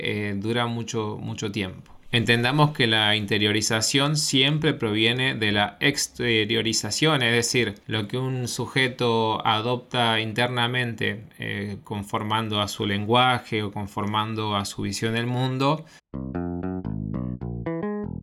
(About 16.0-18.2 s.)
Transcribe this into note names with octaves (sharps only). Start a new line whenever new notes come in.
C2
F2
F#2
G#1
B1
A#1
E3
G#3
E1